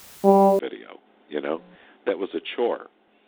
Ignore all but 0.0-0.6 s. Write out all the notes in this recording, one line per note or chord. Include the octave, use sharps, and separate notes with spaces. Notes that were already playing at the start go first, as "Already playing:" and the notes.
G3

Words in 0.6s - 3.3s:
video. You know, that was a chore.